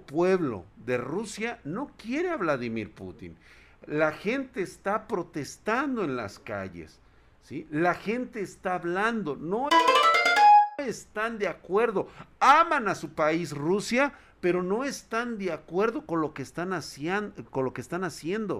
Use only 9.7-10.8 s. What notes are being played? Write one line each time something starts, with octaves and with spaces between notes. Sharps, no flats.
E4
B4
C5
D5
E5
F5
F5
G#5